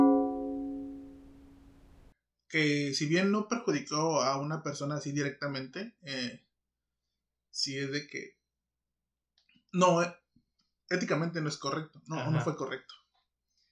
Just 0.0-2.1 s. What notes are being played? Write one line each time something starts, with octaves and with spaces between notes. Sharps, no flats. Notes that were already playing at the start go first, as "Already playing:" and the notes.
Already playing: C#4 F4 G#4 C5 F#5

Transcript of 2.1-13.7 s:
que si bien no perjudicó a una persona así directamente, eh, sí es de que no, eh, éticamente no es correcto. No, Ajá. no fue correcto.